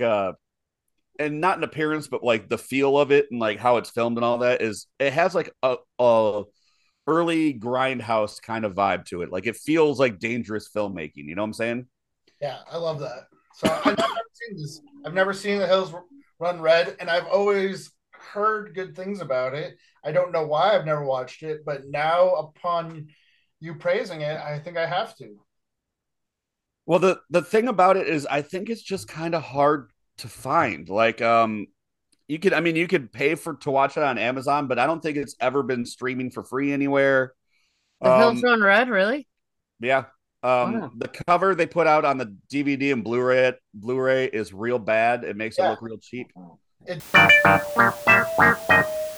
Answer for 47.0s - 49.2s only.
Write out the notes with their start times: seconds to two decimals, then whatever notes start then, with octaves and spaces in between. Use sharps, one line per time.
47.14 G2 D#3 F#3 D5
47.29 D5
47.45 G2 D#3 F#3
47.76 A#2 G3 A#3
48.07 A#2 G3 A#3 E5
48.38 F#2 D3 F3 A#3
48.69 F#2 D3 F3 A#3 D#5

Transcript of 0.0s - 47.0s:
a and not an appearance, but like the feel of it and like how it's filmed and all that is it has like a, a early grindhouse kind of vibe to it. Like it feels like dangerous filmmaking. You know what I'm saying? Yeah, I love that. So I've never seen this. I've never seen The Hills Run Red, and I've always heard good things about it. I don't know why I've never watched it, but now upon you praising it, I think I have to. Well, the the thing about it is, I think it's just kind of hard to find. Like, um, you could, I mean, you could pay for to watch it on Amazon, but I don't think it's ever been streaming for free anywhere. The Um, Hills Run Red, really? Yeah. Um, Wow. the cover they put out on the DVD and Blu-ray Blu-ray is real bad. It makes it look real cheap. It